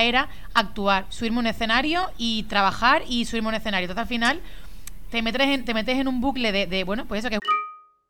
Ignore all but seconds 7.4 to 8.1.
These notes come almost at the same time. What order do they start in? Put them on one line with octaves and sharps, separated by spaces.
A#6 F#7 D#6 D7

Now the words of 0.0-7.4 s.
era actuar, subirme a un escenario y trabajar y subirme a un escenario. Entonces al final te metes en, te metes en un bucle de, de, bueno, pues eso, que es